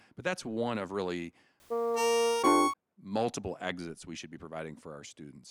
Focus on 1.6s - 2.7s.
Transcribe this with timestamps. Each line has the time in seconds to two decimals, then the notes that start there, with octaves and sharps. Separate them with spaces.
1.71 A#3
1.96 A#4
2.43 F2 D4 F4 G4 C#6